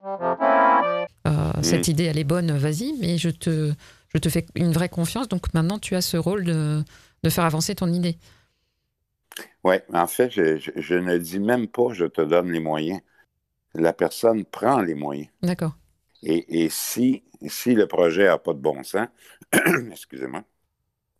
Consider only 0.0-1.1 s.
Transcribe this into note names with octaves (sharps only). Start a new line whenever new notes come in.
G3
F2 C3 F3
A3 A#3 C4 C#4 E4
F3 D5